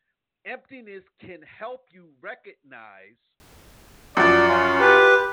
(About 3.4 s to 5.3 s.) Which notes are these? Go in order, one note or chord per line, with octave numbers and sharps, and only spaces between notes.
F#2 F3 D5
C#4 F4
G4 B4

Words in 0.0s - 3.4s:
emptiness can help you recognize